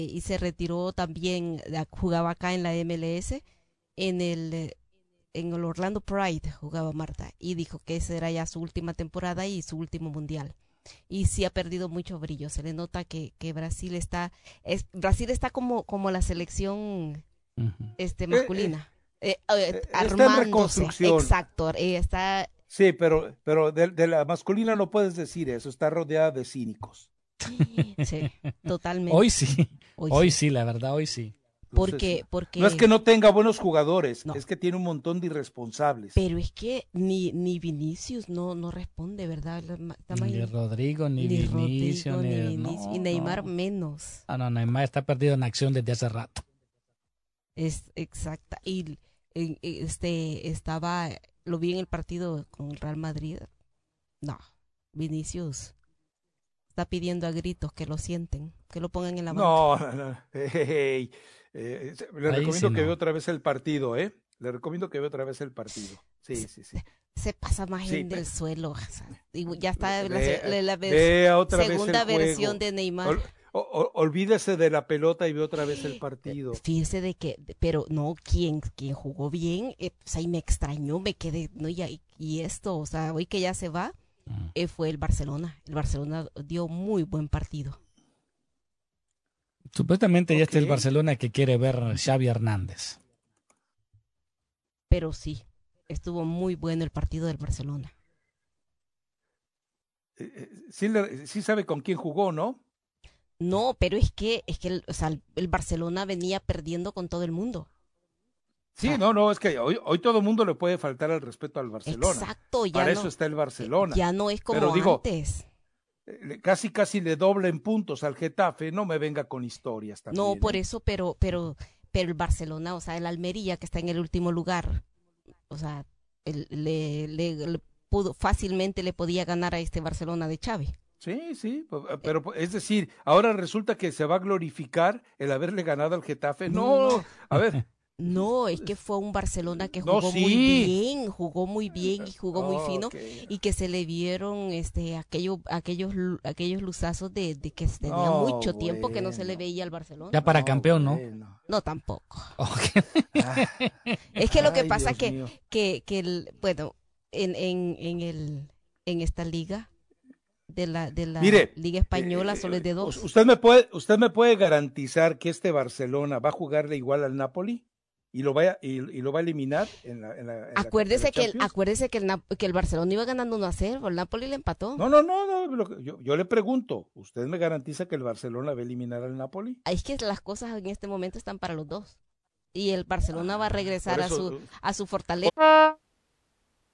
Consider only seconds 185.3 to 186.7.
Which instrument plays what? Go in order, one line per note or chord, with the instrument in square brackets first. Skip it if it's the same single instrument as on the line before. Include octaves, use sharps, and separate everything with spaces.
[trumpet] D#4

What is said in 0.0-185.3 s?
y se retiró también, jugaba acá en la MLS, en el, eh, en el Orlando Pride jugaba Marta y dijo que esa era ya su última temporada y su último mundial. Y sí ha perdido mucho brillo. Se le nota que, que Brasil está, es, Brasil está como, como la selección este masculina. Eh, eh, está en armándose. reconstrucción. Exacto. eh, está, sí, pero, pero de, de la masculina no puedes decir eso, está rodeada de cínicos. sí, totalmente. Hoy sí, Hoy hoy sí. sí, la verdad, hoy sí. Porque, Entonces, porque. No es que no tenga buenos jugadores, No. es que tiene un montón de irresponsables. Pero es que ni, ni Vinicius no, no responde, ¿verdad? Ni Rodrigo, ni, ni Vinicio, Rodrigo, ni, ni Vinicius, no, y Neymar no. menos. Ah, no, Neymar está perdido en acción desde hace rato. Es exacta. Y eh, este estaba, lo vi en el partido con el Real Madrid. No, Vinicius está pidiendo a gritos que lo sienten, que lo pongan en la banca. No, no, no. Hey, eh, le Ahí recomiendo sí que no. vea otra vez el partido, ¿eh? Le recomiendo que vea otra vez el partido. Sí, sí, sí. Se pasa más Sí, en del suelo. o sea, ya está la, Vea- la- la otra vez segunda juego. versión de Neymar. Ol- o- olvídese de la pelota y ve otra vez el partido. Fíjese de que, pero no, quien, quien jugó bien, eh, o sea, y me extrañó, me quedé, no, ya, y, y esto, o sea, hoy que ya se va, eh, fue el Barcelona. El Barcelona dio muy buen partido. Supuestamente ya está el. Barcelona que quiere ver Xavi Hernández. Pero sí, estuvo muy bueno el partido del Barcelona. Eh, eh, sí, sabe con quién jugó, ¿no? No, pero es que, es que el, o sea, el- el Barcelona venía perdiendo con todo el mundo. Sí, Ah. no, no, es que hoy, hoy todo el mundo le puede faltar el respeto al Barcelona. Exacto, ya Para no, eso está el Barcelona. ya no es como Pero digo, antes. Eh, Casi, casi le doblen puntos al Getafe. No me venga con historias también. No, por ¿eh? eso, pero, pero, pero el Barcelona, o sea, el Almería que está en el último lugar, o sea, el- le, le- le pudo, fácilmente le podía ganar a este Barcelona de Xavi. Sí, sí, eh, pero es decir, ahora resulta que se va a glorificar el haberle ganado al Getafe. No, No. a ver, No, es que fue un Barcelona que No, jugó sí. muy bien, jugó muy bien y jugó muy fino Ok. y que se le vieron este aquellos aquellos aquellos luzazos de, de que tenía mucho tiempo que no se le veía al Barcelona. Ya para campeón, ¿no? bueno. No tampoco. Es que lo que Ay, pasa Dios que, mío. que, que el, bueno, en, en, en el, en esta liga de la, de la Mire, liga española eh, solo es de dos. ¿Usted me puede, usted me puede garantizar que este Barcelona va a jugarle igual al Napoli y lo vaya y, y lo va a eliminar en la, en la- en la- acuérdese la que el, acuérdese que el, que el Barcelona iba ganando 1 a 0, el Napoli le empató. No, no, no, no. yo, yo le pregunto, ¿usted me garantiza que el Barcelona va a eliminar al Napoli? Es que las cosas en este momento están para los dos. Y el Barcelona va a regresar Por a su, a su fortaleza.